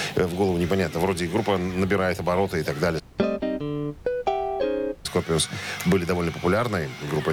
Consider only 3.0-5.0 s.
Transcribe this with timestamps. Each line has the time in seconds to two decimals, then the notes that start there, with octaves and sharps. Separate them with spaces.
3.20 G3 A3 C4 D5 D#5
3.42 G3 C4 D#4 D#5
3.61 D3
4.06 B4
4.27 G4 E5 F#5 G5
4.60 C#4 D#4 G#4 C5 C#5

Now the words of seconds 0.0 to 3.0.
э, в голову, непонятно. Вроде группа набирает обороты и так далее.